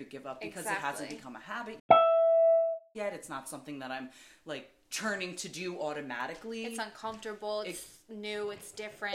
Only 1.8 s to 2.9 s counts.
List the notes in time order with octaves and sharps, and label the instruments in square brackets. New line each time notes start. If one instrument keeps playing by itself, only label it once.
[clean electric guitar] E5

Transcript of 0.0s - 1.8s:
to give up because it hasn't become a habit